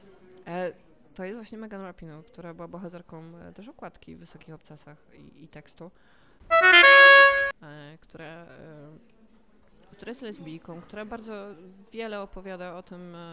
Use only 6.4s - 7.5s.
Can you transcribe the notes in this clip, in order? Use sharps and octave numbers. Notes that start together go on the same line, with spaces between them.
E5
F#4
F4
C#5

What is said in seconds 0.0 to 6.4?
e, to jest właśnie Megan Rapinoe, która była bohaterką e, też okładki w Wysokich Obcasach i, i tekstu,